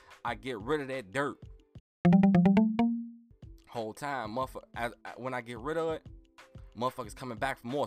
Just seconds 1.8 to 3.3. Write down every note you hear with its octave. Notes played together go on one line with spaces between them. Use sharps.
F3
G3
G3
F3
G3
A3
A#3